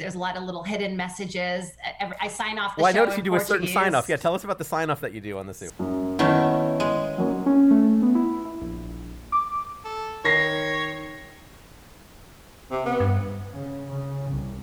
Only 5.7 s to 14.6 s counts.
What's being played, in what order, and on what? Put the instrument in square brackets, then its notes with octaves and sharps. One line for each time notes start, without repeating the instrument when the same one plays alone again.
[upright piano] F#2
[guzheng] D#3 A3 C#4 [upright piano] B3 E4 F#5
[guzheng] G#3
[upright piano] F#3 A#3 C#4
[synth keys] C#4
A3
B3
E4
E4
A#1
D6
[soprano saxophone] A4
[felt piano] D#3 A#6 C7 [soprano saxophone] C#5
[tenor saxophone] C3
B3
[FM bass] G2
[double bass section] C#3
C#3
C2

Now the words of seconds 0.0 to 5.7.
There's a lot of little hidden messages. Every, I sign off the Well, I noticed you do a certain sign off. Yeah, tell us about the sign off that you do on the soup.